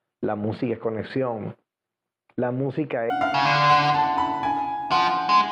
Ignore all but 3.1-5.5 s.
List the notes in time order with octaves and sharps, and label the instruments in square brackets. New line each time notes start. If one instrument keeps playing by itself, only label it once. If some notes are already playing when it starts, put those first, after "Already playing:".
Already playing: [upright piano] F5 F#5
F5
[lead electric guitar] C#3
D3
[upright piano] F#5
A5
B5
G#5
[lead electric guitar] F3 [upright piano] F#5
[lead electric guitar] G#3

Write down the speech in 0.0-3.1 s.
la música es conexión, la música